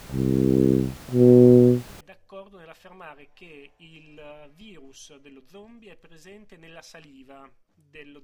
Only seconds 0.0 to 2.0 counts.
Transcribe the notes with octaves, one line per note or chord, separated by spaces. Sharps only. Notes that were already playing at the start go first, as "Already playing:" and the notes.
C2
B2